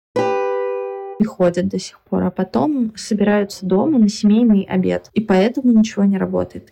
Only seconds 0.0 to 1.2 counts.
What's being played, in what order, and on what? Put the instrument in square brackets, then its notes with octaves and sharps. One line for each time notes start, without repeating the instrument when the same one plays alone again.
[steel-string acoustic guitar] G4 B4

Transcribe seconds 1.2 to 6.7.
и ходят до сих пор, а потом собираются дома на семейный обед. И поэтому ничего не работает.